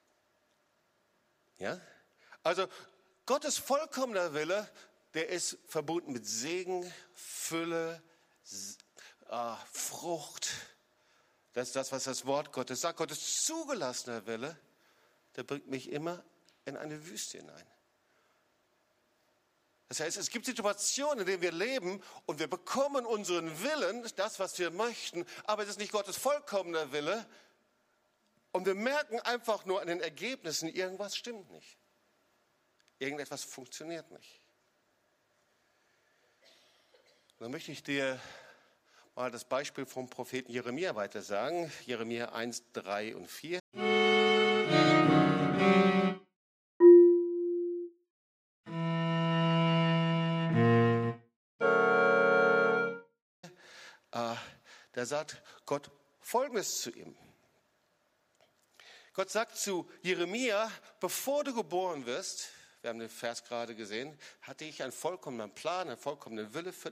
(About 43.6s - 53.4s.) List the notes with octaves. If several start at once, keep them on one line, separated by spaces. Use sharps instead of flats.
G#3 F#4 A4
D3 F3 D#4
F#2 D3 D#3
F#3 G3
F4
E3
A#2
D3 F#3 A3 C#4 A#4